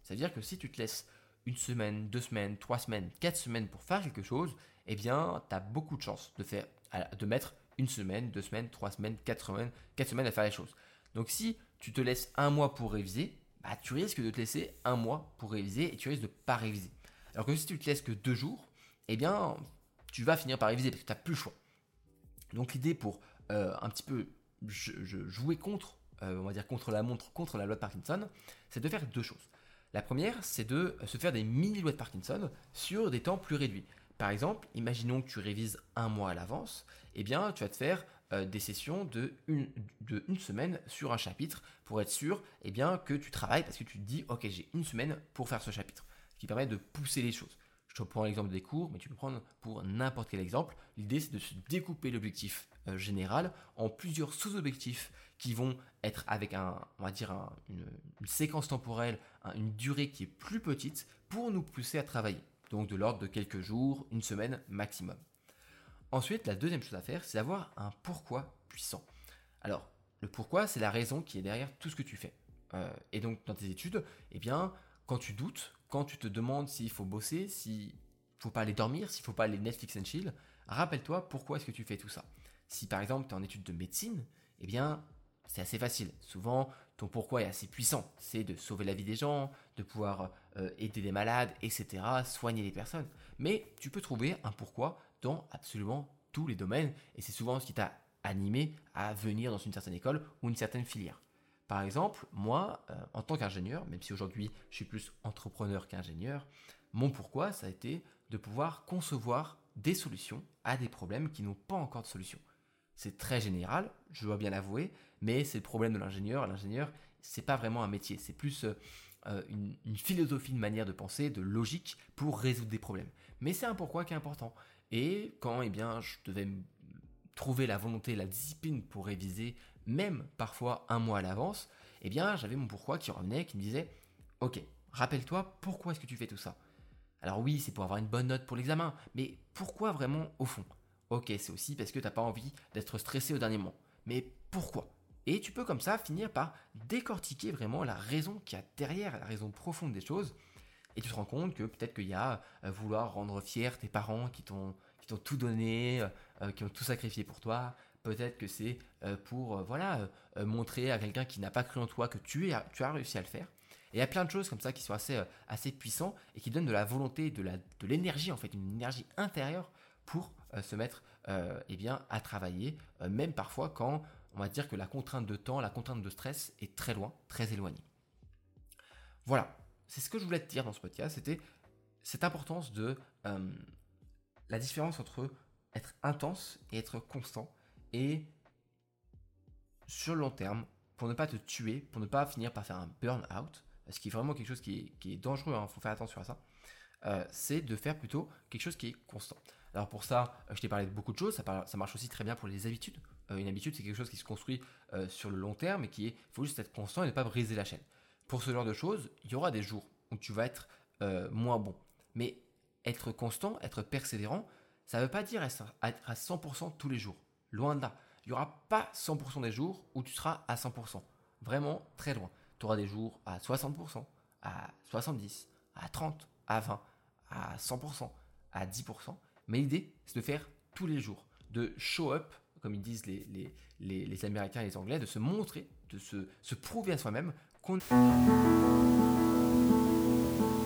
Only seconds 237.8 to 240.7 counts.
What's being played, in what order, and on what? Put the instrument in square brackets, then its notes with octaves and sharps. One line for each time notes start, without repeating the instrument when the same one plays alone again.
[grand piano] B2
E2
A3
E4
B2
E2
A3
E4
B2
E2
A3
E4
B2
E2
A3